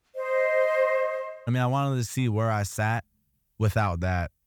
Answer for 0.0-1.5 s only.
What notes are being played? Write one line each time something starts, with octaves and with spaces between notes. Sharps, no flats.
C5 D#5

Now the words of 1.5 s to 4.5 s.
what I mean? I wanted to see where I sat without that,